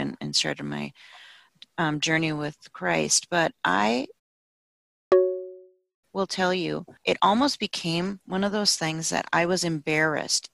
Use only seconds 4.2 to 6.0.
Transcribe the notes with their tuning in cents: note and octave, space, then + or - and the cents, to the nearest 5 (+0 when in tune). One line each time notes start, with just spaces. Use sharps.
F#4 +0 C#5 +0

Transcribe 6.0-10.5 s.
will tell you, it almost became one of those things that I was embarrassed.